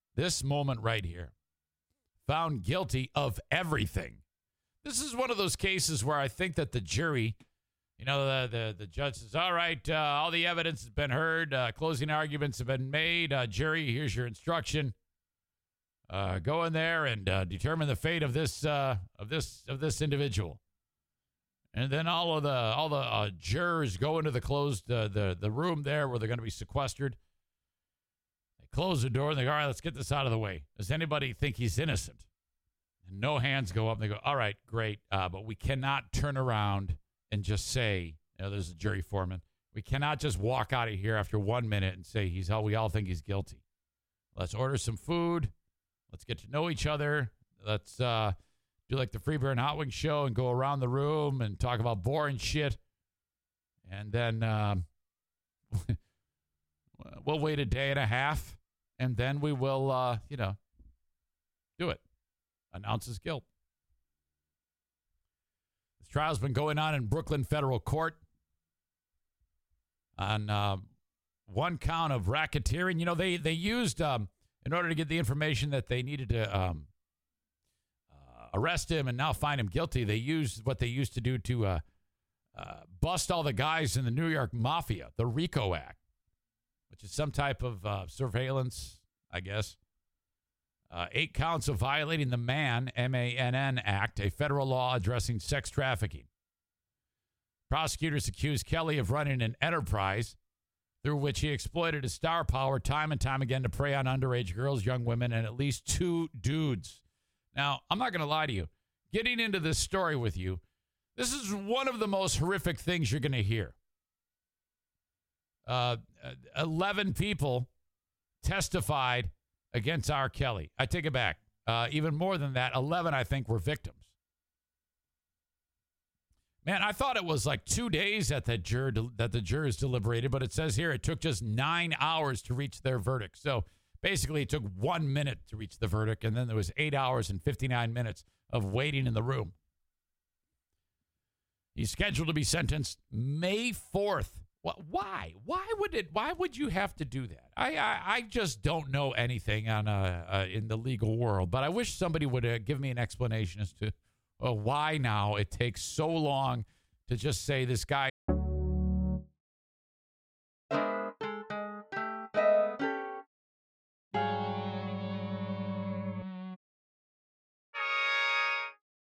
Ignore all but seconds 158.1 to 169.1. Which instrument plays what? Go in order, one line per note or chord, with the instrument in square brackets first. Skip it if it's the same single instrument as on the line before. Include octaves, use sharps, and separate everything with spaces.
[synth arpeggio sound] D2 F#3
[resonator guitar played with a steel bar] G#3 B3 D4 A#4 C5 E5
G#3 A4
G#3
A3 G4
G#3 A3 B3 D#5 E5
C#4 G4 A4
[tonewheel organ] G#2 C#5 [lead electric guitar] F#3 [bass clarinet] G3 [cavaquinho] G#4 F5 G5
[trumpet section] D#4 G#4 A#4 C#5 D#6